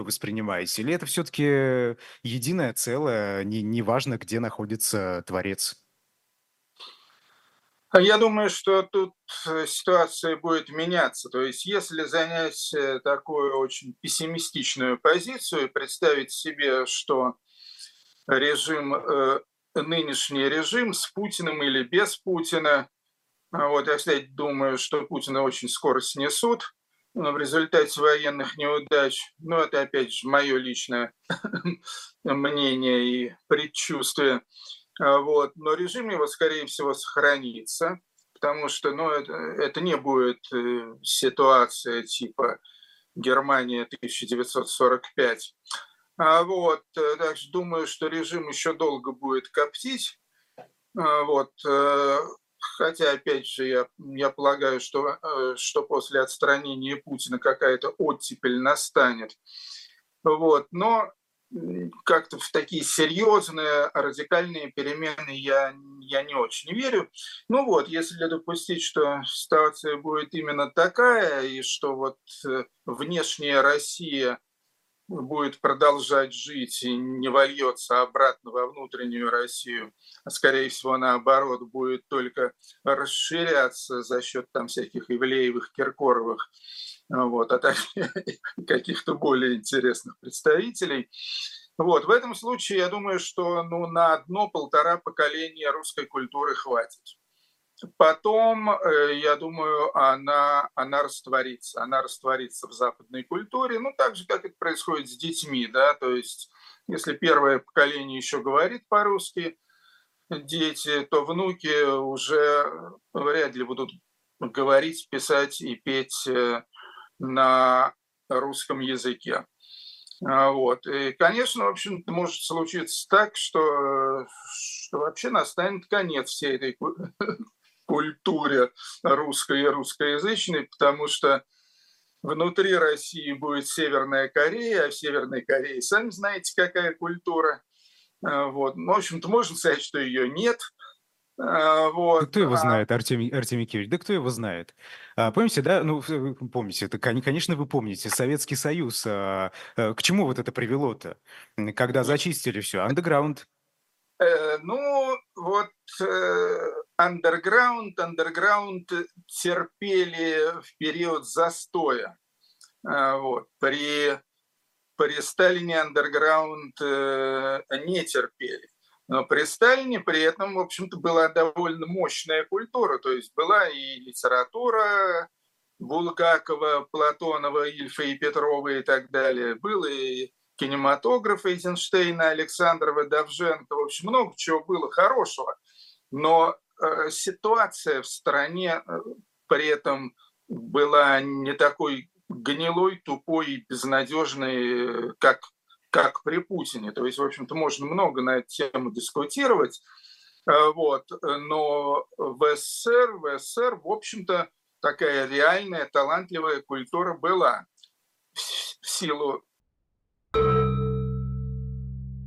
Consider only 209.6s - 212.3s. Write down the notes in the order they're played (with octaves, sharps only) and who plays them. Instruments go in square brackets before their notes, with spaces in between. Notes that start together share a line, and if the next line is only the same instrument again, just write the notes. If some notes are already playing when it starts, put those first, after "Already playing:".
[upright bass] C2 D4 [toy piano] A4 E6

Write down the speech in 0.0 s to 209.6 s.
воспринимаете? Или это все-таки единое целое, не, не важно, где находится творец. А я думаю, что тут э, ситуация будет меняться. То есть если занять э, такую очень пессимистичную позицию и представить себе, что режим, э, нынешний режим с Путиным или без Путина, а вот я, кстати, думаю, что Путина очень скоро снесут, в результате военных неудач, ну это опять же мое личное мнение и предчувствие, вот. но режим его, скорее всего, сохранится, потому что ну, это, это не будет э, ситуация типа Германия 1945. А вот, э, так что думаю, что режим еще долго будет коптить. А, вот, э, Хотя, опять же, я, я полагаю, что, э, что после отстранения Путина какая-то оттепель настанет. Вот. Но как-то в такие серьезные радикальные перемены я, я не очень верю. Ну вот, если допустить, что ситуация будет именно такая, и что вот э, внешняя Россия– будет продолжать жить и не вольется обратно во внутреннюю Россию, а скорее всего наоборот будет только расширяться за счет там всяких Ивлеевых, Киркоровых, вот, а также каких-то более интересных представителей. Вот, в этом случае я думаю, что ну, на одно-полтора поколения русской культуры хватит. Потом, э, я думаю, она, она растворится. Она растворится в западной культуре, ну, так же, как это происходит с детьми, да, то есть если первое поколение еще говорит по-русски, дети, то внуки уже вряд ли будут говорить, писать и петь э, на русском языке. А, вот. И, конечно, в общем может случиться так, что, что вообще настанет конец всей этой культуре русской и русскоязычной, потому что внутри России будет Северная Корея, а в Северной Корее сами знаете, какая культура. А, вот. Ну, в общем-то, можно сказать, что ее нет. А, вот. Да кто его знает, Артемий, Артемий Киевич? Да кто его знает? А, помните, да? Ну, помните, это, конечно, вы помните, Советский Союз. А, а, к чему вот это привело-то? Когда зачистили все? Андеграунд Э, ну, вот андерграунд, андерграунд терпели в период застоя. Вот. При, при Сталине андерграунд не терпели. Но при Сталине при этом, в общем-то, была довольно мощная культура. То есть была и литература Булгакова, Платонова, Ильфа и Петрова и так далее. Был и кинематограф Эйзенштейна, Александрова, Давженко. В общем, много чего было хорошего. Но э, ситуация в стране э, при этом была не такой гнилой, тупой и безнадежной, как как при Путине. То есть, в общем-то, можно много на эту тему дискутировать. Э, вот. Но в СССР, в СССР, в общем-то, такая реальная, талантливая культура была в силу